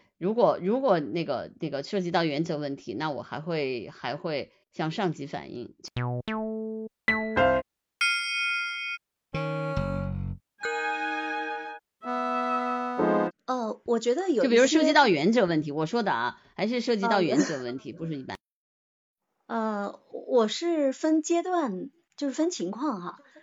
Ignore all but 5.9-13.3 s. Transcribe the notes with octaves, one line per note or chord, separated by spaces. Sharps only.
B2
A3
A3 B6
C2 C5 F5
F6 C7 C#7 D#7
D#3 C#4
F#1
D#4 A#4 G#5 F#6 G6
B3 E5
F3 G#3 C4 D#4 A4 C5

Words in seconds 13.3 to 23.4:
哦，我觉得有就比如涉及到原则问题，我说的啊，还是涉及到原则问题，不是一般。呃，我是分阶段。就是分情况哈，